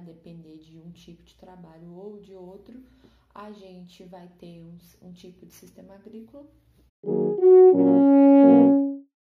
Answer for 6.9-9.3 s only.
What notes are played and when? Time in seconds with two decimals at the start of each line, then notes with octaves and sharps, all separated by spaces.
7.04 D#3 F#3 A#3 G#4
7.39 F#4
7.73 A#2 F#3 A#3 C#4
8.42 B2 F#3 A#3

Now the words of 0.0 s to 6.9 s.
A depender de um tipo de trabalho ou de outro, a gente vai ter um, um tipo de sistema agrícola,